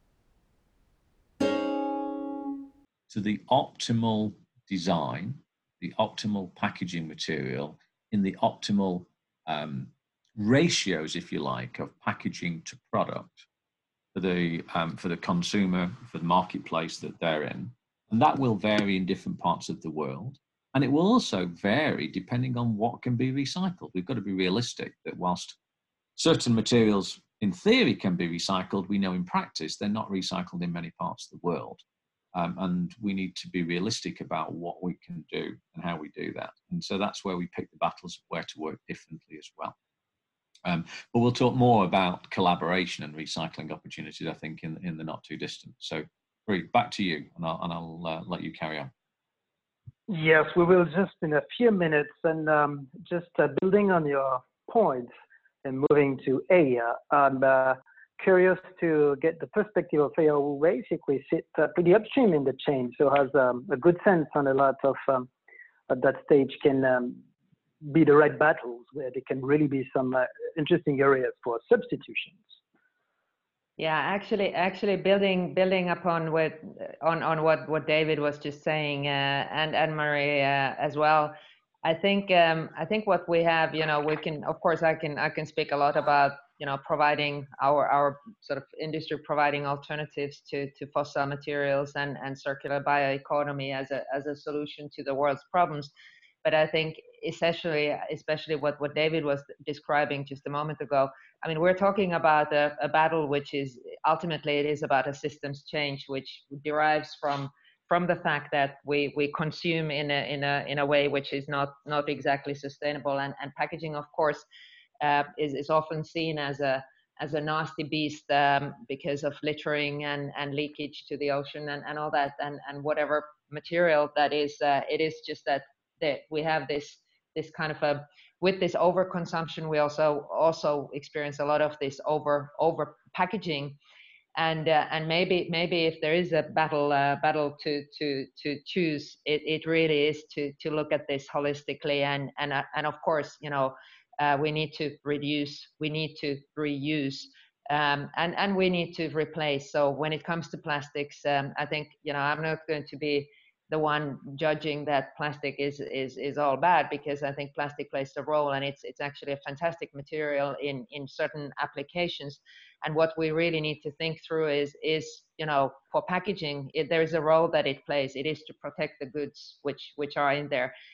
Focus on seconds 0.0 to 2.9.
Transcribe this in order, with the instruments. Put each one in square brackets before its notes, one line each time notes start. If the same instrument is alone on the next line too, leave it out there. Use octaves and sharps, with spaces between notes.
[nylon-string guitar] C#4 D#4 G#4 C5 C#5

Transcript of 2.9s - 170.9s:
to the optimal design, the optimal packaging material in the optimal um, ratios, if you like, of packaging to product for the um, for the consumer, for the marketplace that they're in, and that will vary in different parts of the world. And it will also vary depending on what can be recycled. We've got to be realistic that whilst certain materials in theory can be recycled, we know in practice they're not recycled in many parts of the world. Um, and we need to be realistic about what we can do and how we do that. And so that's where we pick the battles of where to work differently as well. Um, but we'll talk more about collaboration and recycling opportunities, I think, in, in the not too distant. So, Reed, back to you, and I'll, and I'll uh, let you carry on. Yes, we will just in a few minutes. And um, just uh, building on your points and moving to Aya, I'm uh, curious to get the perspective of Aya who basically sit uh, pretty upstream in the chain, so has um, a good sense on a lot of um, at that stage can um, be the right battles where there can really be some uh, interesting areas for substitutions. Yeah, actually, actually building building upon what on on what what David was just saying, uh, and Anne Marie uh, as well. I think um, I think what we have, you know, we can of course I can I can speak a lot about you know providing our our sort of industry providing alternatives to to fossil materials and and circular bioeconomy as a as a solution to the world's problems. But I think especially especially what what David was describing just a moment ago. I mean, we're talking about a, a battle which is ultimately it is about a systems change, which derives from from the fact that we we consume in a in a in a way which is not not exactly sustainable, and and packaging, of course, uh, is is often seen as a as a nasty beast um, because of littering and, and leakage to the ocean and, and all that and, and whatever material that is uh, it is just that that we have this this kind of a with this overconsumption we also also experience a lot of this over over packaging. And uh, and maybe maybe if there is a battle uh, battle to to to choose it, it really is to to look at this holistically. And and uh, and of course you know uh, we need to reduce we need to reuse um, and and we need to replace. So when it comes to plastics um, i think you know i'm not going to be the one judging that plastic is is is all bad because I think plastic plays a role and it's it's actually a fantastic material in in certain applications. And what we really need to think through is is you know for packaging it, there is a role that it plays. It is to protect the goods which which are in there.